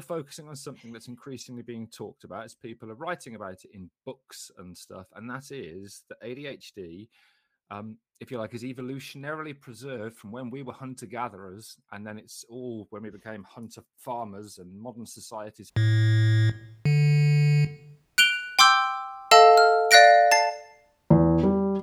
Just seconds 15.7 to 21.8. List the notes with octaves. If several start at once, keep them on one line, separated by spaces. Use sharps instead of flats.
A2
D3
F#6 D7 F7 G7
G5 C6 D6 E6 G6
A4 D#5 F5 A5 E6
F6
D5 F5 F#6 A#6 D7
A5 A6 C7
E2
G3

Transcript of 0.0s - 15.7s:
focusing on something that's increasingly being talked about as people are writing about it in books and stuff, and that is that ADHD, um, if you like, is evolutionarily preserved from when we were hunter gatherers, and then it's all when we became hunter farmers and modern society's